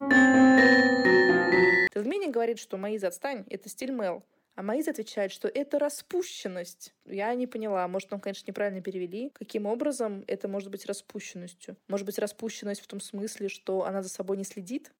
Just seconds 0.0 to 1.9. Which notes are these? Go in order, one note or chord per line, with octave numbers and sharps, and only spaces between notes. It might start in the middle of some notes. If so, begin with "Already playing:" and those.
Already playing: C#4
C4 A6
C4
B3 A#6
F#3 A#6
F3
F#3 B6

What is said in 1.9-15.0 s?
Телмини говорит, что Маиза, отстань, это стиль Мел. А Маиза отвечает, что это распущенность. Я не поняла. Может, он, конечно, неправильно перевели. Каким образом это может быть распущенностью? Может быть, распущенность в том смысле, что она за собой не следит?